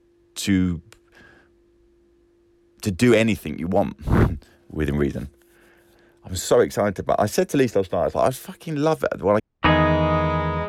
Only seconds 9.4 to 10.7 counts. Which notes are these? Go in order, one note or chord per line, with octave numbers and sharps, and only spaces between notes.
E2 D#3 E3 G#3 D#4 G#4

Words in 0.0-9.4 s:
to to do anything you want within reason I'm so excited about. It. I said to Lisa last night, I was like, I fucking love it when I